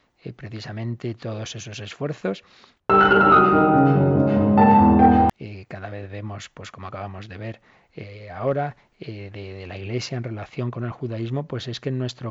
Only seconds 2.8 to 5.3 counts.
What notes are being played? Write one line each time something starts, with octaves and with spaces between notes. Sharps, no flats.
G3 E6
F#6
G3 F6
E6
F#3 D#6
D#3
C#3
F#2
G#2
G#2
A#3 A5
E2
B3 G5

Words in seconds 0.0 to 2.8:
eh, precisamente todos esos esfuerzos.